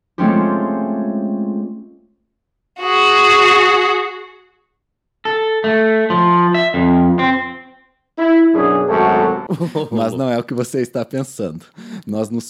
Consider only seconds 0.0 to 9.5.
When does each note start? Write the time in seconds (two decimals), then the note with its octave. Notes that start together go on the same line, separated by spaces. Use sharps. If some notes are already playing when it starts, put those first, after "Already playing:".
0.18 G#3 A3 C4 C#4 F4 G4
2.81 F#4 G#4
5.25 A4
5.64 A3
6.10 F3
6.54 E5
6.74 F2
7.19 C4
8.18 E4
8.54 F#2 B2 D4 G#4
8.87 G#1 F#2 C3 A3 F#4 A4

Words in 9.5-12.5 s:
Mas não é o que você está pensando. Nós nos